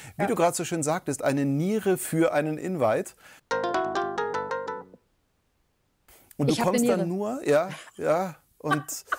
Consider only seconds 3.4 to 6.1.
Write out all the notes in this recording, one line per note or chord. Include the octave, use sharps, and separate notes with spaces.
G#1 A#4 C5
F4
D3
E4 F#4
G#1
F4 G4
G#1
G1 G#4 A#4
G1 A4 B4
G1 A#4 C5
F#2 A4 B4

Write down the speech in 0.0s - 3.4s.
Wie Ja. du gerade so schön sagtest, eine Niere für einen Invite.